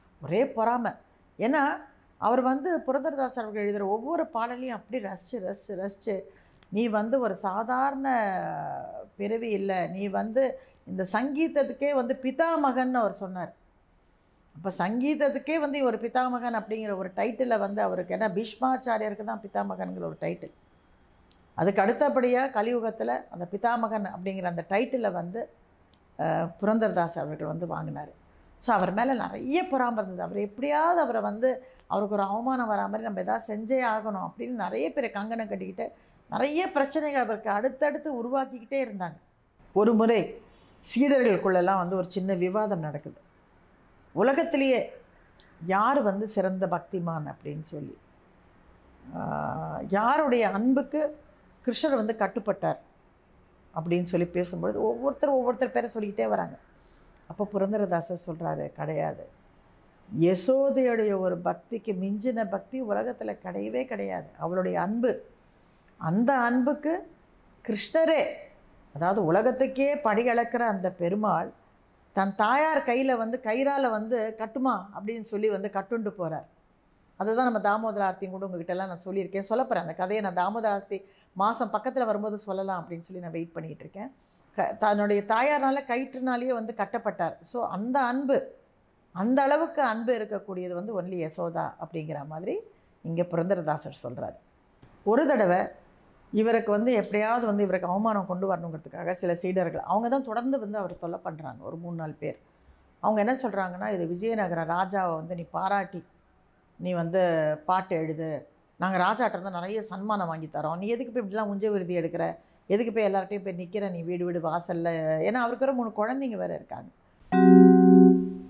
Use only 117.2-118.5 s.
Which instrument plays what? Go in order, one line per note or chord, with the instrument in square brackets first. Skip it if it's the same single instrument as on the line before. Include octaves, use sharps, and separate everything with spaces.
[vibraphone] F#3 C4 F#4 G4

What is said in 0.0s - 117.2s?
ஒரே பொறாமை. ஏன்னா அவர் வந்து புரந்தரதாசர் அவர்கள் எழுதுகிற ஒவ்வொரு பாடலையும் அப்படி ரசித்து ரசித்து ரசித்து நீ வந்து ஒரு சாதாரண பிறவி இல்லை. நீ வந்து இந்த சங்கீதத்துக்கே வந்து பிதாமகன் அவர் சொன்னார். அப்போ சங்கீதத்துக்கே வந்து ஒரு பிதாமகன் அப்படிங்கிற ஒரு டைட்டிலை வந்து அவருக்கு ஏன்னா பீஷ்மாச்சாரியருக்கு தான் பிதாமகன்கிற ஒரு டைட்டில் அதுக்கு அடுத்தபடியாக கலியுகத்தில் அந்த பிதாமகன் அப்படிங்கிற அந்த டைட்டிலை வந்து புரந்தர்தாஸ் புரந்தரதாஸ் அவர்கள் வந்து வாங்கினார். ஸோ அவர் மேலே நிறைய பொறாம இருந்தது. அவர் எப்படியாவது அவரை வந்து அவருக்கு ஒரு அவமானம் வரா மாதிரி நம்ம எதாவது செஞ்சே ஆகணும் அப்படின்னு நிறைய பேர் கங்கணம் கட்டிக்கிட்டு நிறைய பிரச்சனைகள் அவருக்கு அடுத்தடுத்து உருவாக்கிக்கிட்டே இருந்தாங்க. ஒரு முறை சீடர்களுக்குள்ளெல்லாம் வந்து ஒரு சின்ன விவாதம் நடக்குது. உலகத்திலேயே யார் வந்து சிறந்த பக்திமான் அப்படின்னு சொல்லி. யாருடைய அன்புக்கு கிருஷ்ணர் வந்து கட்டுப்பட்டார் அப்படின்னு சொல்லி பேசும்பொழுது ஒவ்வொருத்தர் ஒவ்வொருத்தர் பேரை சொல்லிக்கிட்டே வராங்க. அப்போ புரந்தரதாசர் சொல்கிறாரு கிடையாது. யசோதையுடைய ஒரு பக்திக்கு மிஞ்சின பக்தி உலகத்தில் கிடையவே கிடையாது. அவளுடைய அன்பு அந்த அன்புக்கு கிருஷ்ணரே. அதாவது உலகத்துக்கே படிகளக்கிற அந்த பெருமாள் தன் தாயார் கையில் வந்து கயிறால் வந்து கட்டுமா அப்படின்னு சொல்லி வந்து கட்டுண்டு போகிறார் அதுதான் நம்ம தாமோதர ஆர்த்தியும் கூட உங்ககிட்டலாம் நான் சொல்லியிருக்கேன். சொல்ல போகிறேன் அந்த கதையை நான் தாமோதர ஆர்த்தி மாதம் பக்கத்தில் வரும்போது சொல்லலாம் அப்படின்னு சொல்லி நான் வெயிட் பண்ணிகிட்டு இருக்கேன். க தன்னுடைய தாயார்னால கயிற்றுனாலேயே வந்து கட்டப்பட்டார். ஸோ அந்த அன்பு அந்த அளவுக்கு அன்பு இருக்கக்கூடியது வந்து ஒன்லி யசோதா அப்படிங்கிற மாதிரி இங்கே புரந்தரதாசர் சொல்கிறார் ஒரு தடவை இவருக்கு வந்து எப்படியாவது வந்து இவருக்கு அவமானம் கொண்டு வரணுங்கிறதுக்காக சில சீடர்கள் அவங்க தான் தொடர்ந்து வந்து அவர் தொல்லை பண்ணுறாங்க ஒரு மூணு நாலு பேர். அவங்க என்ன சொல்கிறாங்கன்னா இது விஜயநகர ராஜாவை வந்து நீ பாராட்டி நீ வந்து பாட்டு எழுது. நாங்கள் ராஜாட்டருந்து நிறைய சன்மானம் வாங்கி தரோம். நீ எதுக்கு போய் இப்படிலாம் உஞ்ச விருதி எடுக்கிற? எதுக்கு போய் எல்லார்ட்டையும் போய் நிற்கிற நீ வீடு வீடு வாசலில். ஏன்னா அவருக்கு ஒரு மூணு குழந்தைங்க வேறு இருக்காங்க.